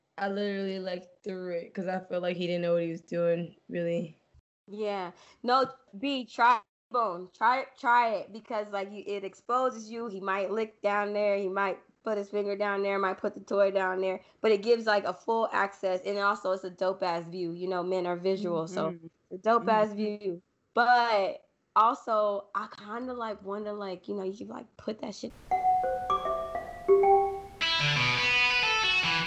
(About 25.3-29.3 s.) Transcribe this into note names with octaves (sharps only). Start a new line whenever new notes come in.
F#5
C5
D6
E5
F5
G4
G5
E4
D3
B2
B3
B4
A4
F#4
E3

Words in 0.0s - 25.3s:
I literally like threw it because I felt like he didn't know what he was doing. Really. Yeah. No, B, try bone. Try it, try it because like you, it exposes you. He might lick down there. He might put his finger down there. Might put the toy down there. But it gives like a full access, and also it's a dope ass view. You know, men are visual, mm-hmm. so a dope mm-hmm. ass view. But also, I kind of like wonder, like you know, you like put that shit